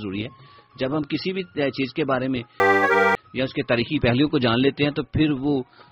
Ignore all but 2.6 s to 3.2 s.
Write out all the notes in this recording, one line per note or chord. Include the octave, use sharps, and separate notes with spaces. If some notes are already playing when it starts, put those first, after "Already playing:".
Already playing: G2 G4
C#5
G2 G4 A#4